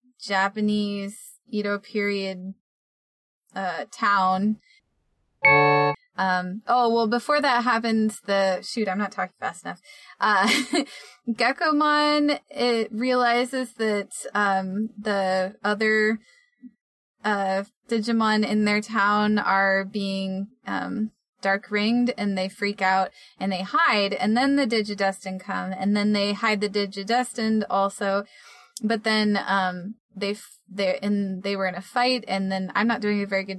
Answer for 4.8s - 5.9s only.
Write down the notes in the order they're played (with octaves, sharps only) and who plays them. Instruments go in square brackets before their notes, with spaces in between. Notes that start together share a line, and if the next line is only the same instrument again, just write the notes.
[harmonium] D3 C#5 A5 [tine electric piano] C#7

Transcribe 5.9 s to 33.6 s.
Um oh well before that happens the shoot, I'm not talking fast enough. Uh Gekomon it realizes that um the other uh Digimon in their town are being um dark ringed and they freak out and they hide and then the digidestined come and then they hide the digidestined also. But then um they they and they were in a fight and then I'm not doing a very good